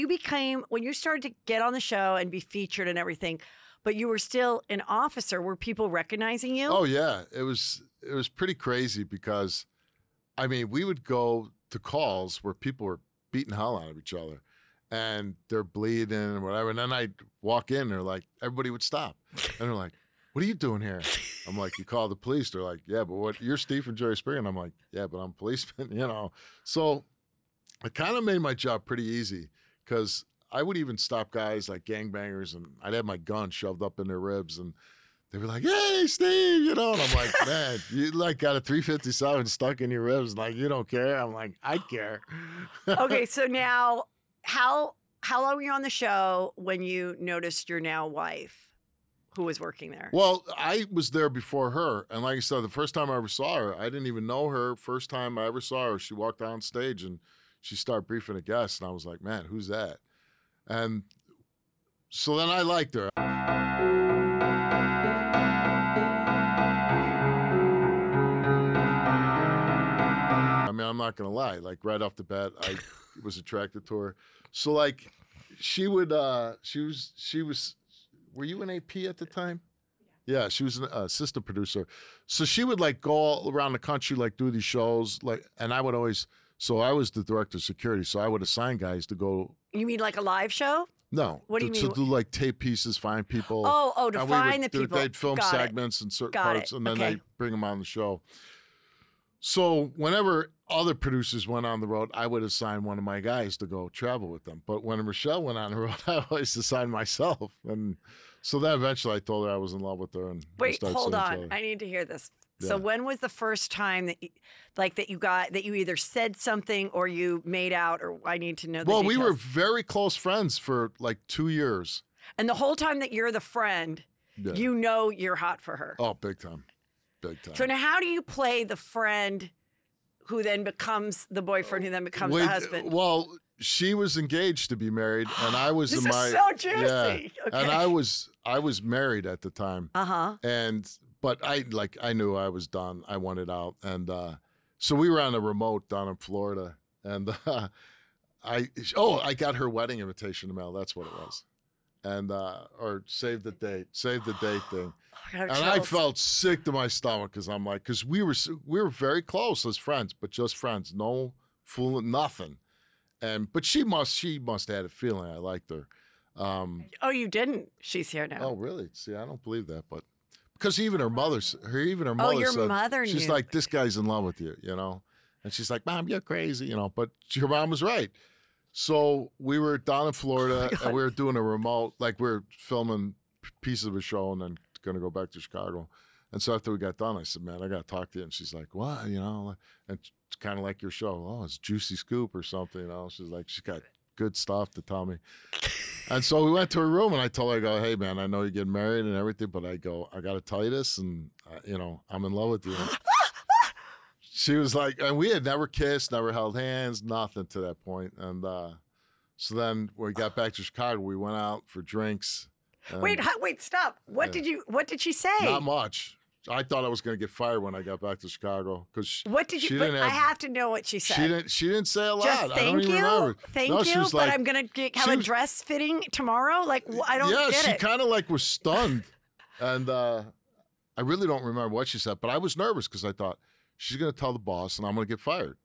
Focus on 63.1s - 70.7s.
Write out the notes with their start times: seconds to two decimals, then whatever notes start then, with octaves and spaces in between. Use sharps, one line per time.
63.17 C2
63.48 C2
63.79 F#3
64.09 C2
64.41 C2
64.71 C2
65.03 A3
65.34 C2
65.65 C2
65.96 A3
66.27 C2
66.58 C2
66.89 C#2
67.20 C#3
67.51 F#3
67.82 C#2
68.13 C#3
68.44 C#3
68.75 C2
69.06 C3
69.36 D#3
69.67 C2
69.99 C2
70.30 C3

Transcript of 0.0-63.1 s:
you became when you started to get on the show and be featured and everything, but you were still an officer. Were people recognizing you? Oh yeah, it was it was pretty crazy because, I mean, we would go to calls where people were beating hell out of each other, and they're bleeding and whatever. And then I'd walk in, they're like, everybody would stop, and they're like, "What are you doing here?" I'm like, "You call the police." They're like, "Yeah, but what? You're Steve from Jerry Springer." And I'm like, "Yeah, but I'm a policeman," you know. So it kind of made my job pretty easy because I would even stop guys like gangbangers, and I'd have my gun shoved up in their ribs, and they were like, "Hey, Steve," you know, and I'm like, "Man, you like got a 357 stuck in your ribs, like you don't care." I'm like, "I care." okay, so now how how long were you on the show when you noticed your now wife, who was working there? Well, I was there before her, and like I said, the first time I ever saw her, I didn't even know her. First time I ever saw her, she walked on stage and she started briefing a guest, and I was like, "Man, who's that?" And so then I liked her.